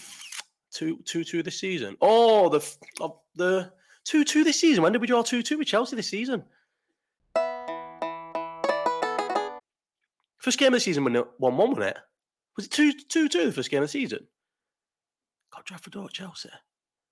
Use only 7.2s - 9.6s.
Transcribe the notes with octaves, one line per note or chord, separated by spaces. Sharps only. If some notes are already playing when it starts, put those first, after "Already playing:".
B3 E5
E3
E3
E3
C#5
E3 D5
B4
B3 A4
G#4
F#4
D4 G#4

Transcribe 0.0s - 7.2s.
Two, two, two this season. Oh, the the 2 2 this season. When did we draw 2 2 with Chelsea this season?